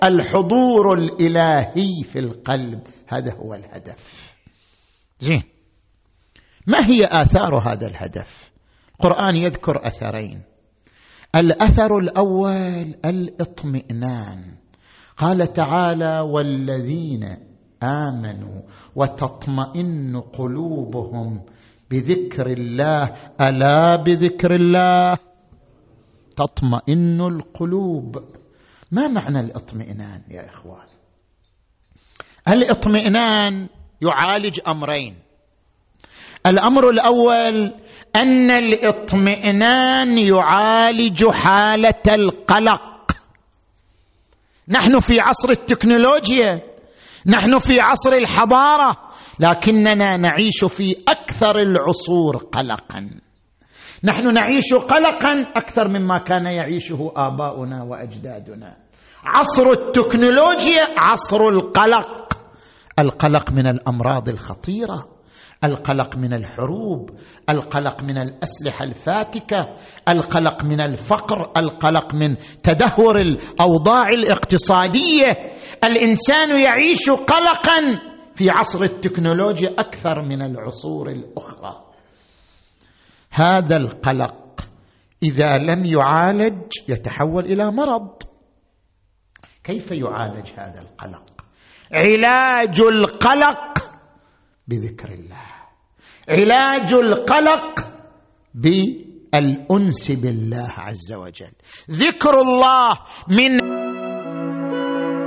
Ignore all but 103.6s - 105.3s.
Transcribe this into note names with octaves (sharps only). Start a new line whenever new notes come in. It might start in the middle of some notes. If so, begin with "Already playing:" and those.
Already playing: F#3 B3 E5
E3 C#4
B4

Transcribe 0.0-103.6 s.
الحضور الإلهي في القلب هذا هو الهدف. زين. ما هي آثار هذا الهدف؟ القرآن يذكر أثرين. الأثر الأول الاطمئنان. قال تعالى والذين آمنوا وتطمئن قلوبهم بذكر الله ألا بذكر الله؟ تطمئن القلوب. ما معنى الاطمئنان يا إخوان؟ الاطمئنان يعالج أمرين. الأمر الأول أن الاطمئنان يعالج حالة القلق. نحن في عصر التكنولوجيا نحن في عصر الحضارة لكننا نعيش في أكثر العصور قلقا. نحن نعيش قلقا أكثر مما كان يعيشه آباؤنا وأجدادنا. عصر التكنولوجيا عصر القلق. القلق من الأمراض الخطيرة. القلق من الحروب القلق من الأسلحة الفاتكة القلق من الفقر القلق من تدهور الأوضاع الاقتصادية. الإنسان يعيش قلقا في عصر التكنولوجيا أكثر من العصور الأخرى. هذا القلق إذا لم يعالج يتحول إلى مرض. كيف يعالج هذا القلق؟ علاج القلق بذكر الله. علاج القلق بالأنس بالله عز وجل. ذكر الله من